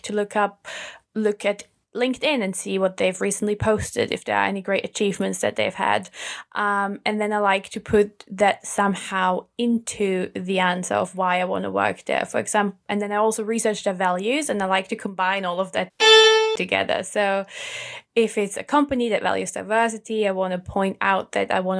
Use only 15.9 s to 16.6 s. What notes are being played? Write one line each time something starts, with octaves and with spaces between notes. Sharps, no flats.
A4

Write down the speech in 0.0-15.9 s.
to look up, look at LinkedIn and see what they've recently posted, if there are any great achievements that they've had. Um, and then I like to put that somehow into the answer of why I want to work there, for example. And then I also research their values and I like to combine all of that